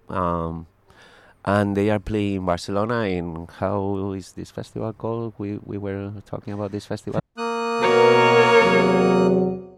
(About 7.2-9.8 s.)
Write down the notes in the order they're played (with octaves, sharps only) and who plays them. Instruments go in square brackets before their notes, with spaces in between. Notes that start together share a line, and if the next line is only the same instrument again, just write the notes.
[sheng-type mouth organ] A#3 D#6 F#6
[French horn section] B2 [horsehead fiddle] A#4 C#5
[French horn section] E2 C3 F#3